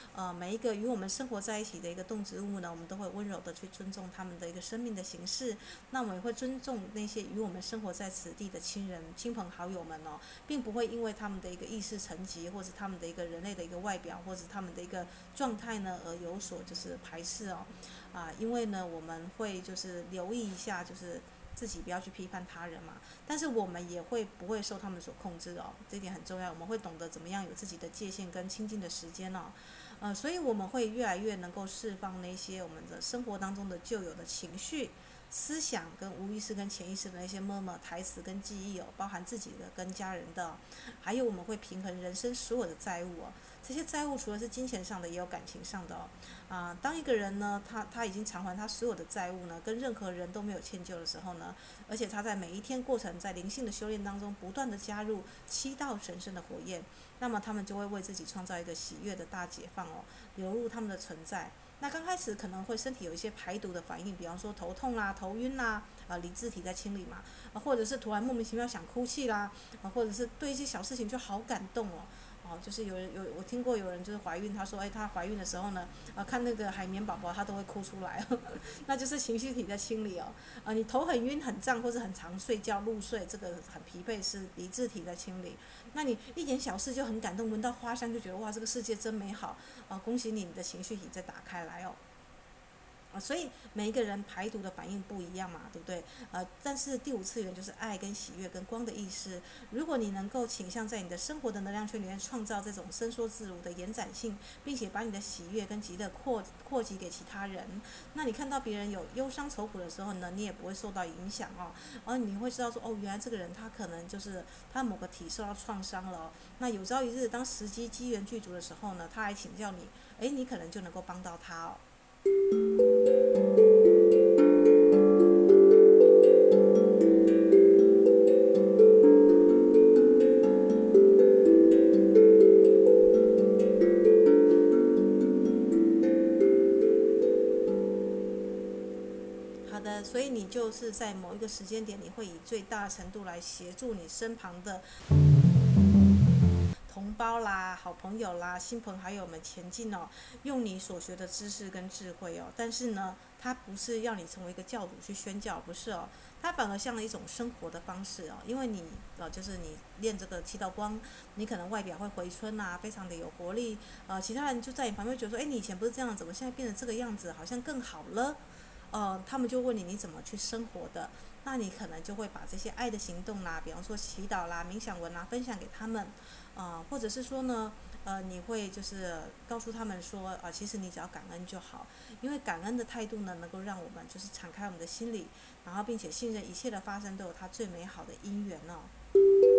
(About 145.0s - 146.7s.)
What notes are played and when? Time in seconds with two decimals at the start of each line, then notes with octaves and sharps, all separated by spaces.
145.11 F2 D3
145.33 C3
145.44 F3
145.55 C3
145.76 F2 G3
145.94 G3
145.99 F2
146.21 C3
146.27 F3
146.42 F2 F3